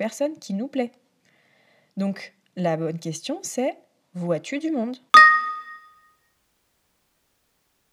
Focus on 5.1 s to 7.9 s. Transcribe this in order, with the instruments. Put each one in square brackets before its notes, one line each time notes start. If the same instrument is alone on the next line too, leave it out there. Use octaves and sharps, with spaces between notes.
[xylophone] D#6 A#6